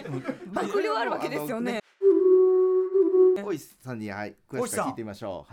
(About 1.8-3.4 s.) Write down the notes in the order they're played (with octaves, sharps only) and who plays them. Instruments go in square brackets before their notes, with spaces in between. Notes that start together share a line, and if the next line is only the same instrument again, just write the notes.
[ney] G4
E4
F#4
G4
E4
F#4